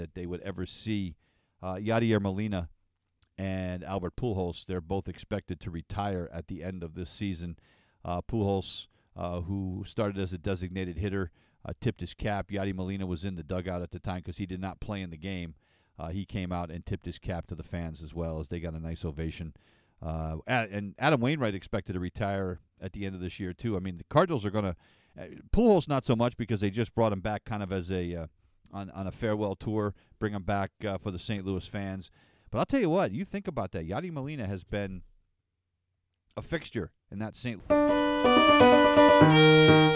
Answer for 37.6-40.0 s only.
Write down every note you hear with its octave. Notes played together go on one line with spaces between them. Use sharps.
D4
D4 B4
B3 D5
D#4
D4
B3 B4
D4
D4
D4 B4
D4
D#3
A#4
D#3